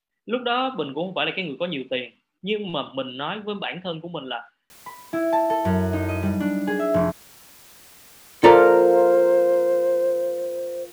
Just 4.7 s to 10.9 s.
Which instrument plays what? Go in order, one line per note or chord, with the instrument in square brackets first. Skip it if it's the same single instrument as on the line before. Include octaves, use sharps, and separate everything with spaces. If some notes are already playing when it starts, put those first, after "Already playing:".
[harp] B5
E4
A5
A4
F#2
D#4
D#5
G3
D4
G#4
E5
F1
[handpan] F4 A#4 [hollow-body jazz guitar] A4 D5 A#5 [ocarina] C5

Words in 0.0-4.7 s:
Lúc đó mình cũng không phải là cái người có nhiều tiền, nhưng mà mình nói với bản thân của mình là